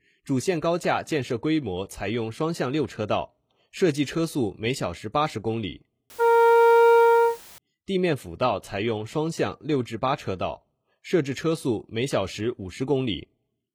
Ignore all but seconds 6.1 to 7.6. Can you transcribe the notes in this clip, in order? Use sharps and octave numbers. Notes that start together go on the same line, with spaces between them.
A#4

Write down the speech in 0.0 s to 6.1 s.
主线高架建设规模采用双向六车道，设计车速每小时八十公里；